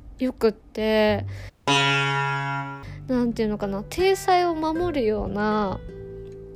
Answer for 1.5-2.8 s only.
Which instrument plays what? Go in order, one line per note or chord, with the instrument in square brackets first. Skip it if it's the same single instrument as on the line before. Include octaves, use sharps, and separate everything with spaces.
[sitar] C#3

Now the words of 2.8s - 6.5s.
何て言うのかな体裁を守るような